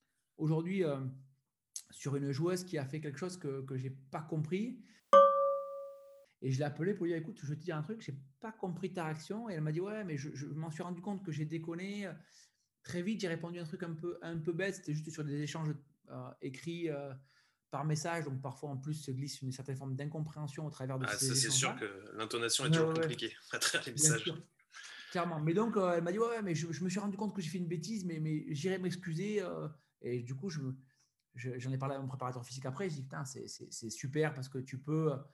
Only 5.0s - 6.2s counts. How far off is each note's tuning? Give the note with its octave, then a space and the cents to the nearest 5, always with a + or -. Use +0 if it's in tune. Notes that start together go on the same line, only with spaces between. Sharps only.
C#5 +0 D6 +0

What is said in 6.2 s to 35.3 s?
et je l'ai appelé pour lui dire écoute, je vais te dire un truc, je n'ai pas compris ta réaction. Et elle m'a dit ouais, mais je, m'en suis rendu compte que j'ai déconné. Très vite, j'ai répondu un truc un peu, un peu bête. C'était juste sur des échanges euh, écrits euh, par message. Donc parfois, en plus, se glisse une certaine forme d'incompréhension au travers de ah, ces C'est sûr que l'intonation est toujours compliquée à travers les messages. Clairement. Mais donc, euh, elle m'a dit ouais, mais je, me suis rendu compte que j'ai fait une bêtise, mais, mais j'irai m'excuser. et du coup, je j'en ai parlé à mon préparateur physique après. Je dis putain, c'est super parce que tu peux.